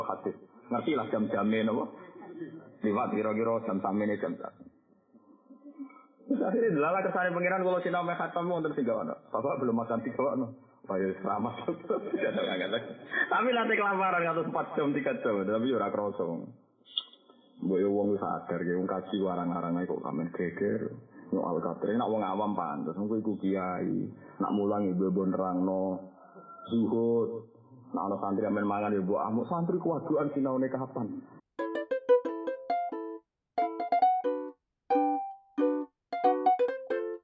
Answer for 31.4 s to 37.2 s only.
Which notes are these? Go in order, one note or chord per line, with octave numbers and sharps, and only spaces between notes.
E4 A4 C#5
D5
C5
B4
E4 A4 C5
C5
F5
E4 A4
E4 A4 F5
F5
F5
F#5
D4 F#4 B4
D4 F#4 B4 G5
D4 F#4 B4
F5
D4 F#4 B4 F#5
F#5
B4
C5
F4 A4 C5